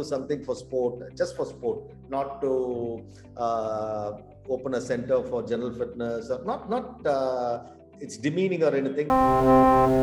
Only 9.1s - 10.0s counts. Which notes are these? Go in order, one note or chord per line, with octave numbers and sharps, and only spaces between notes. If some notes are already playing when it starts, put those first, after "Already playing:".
Already playing: C4
C3
C4
C3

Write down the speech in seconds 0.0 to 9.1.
something for sport, just for sport, not to uh, open a center for general fitness. Or not, not. Uh, it's demeaning or anything.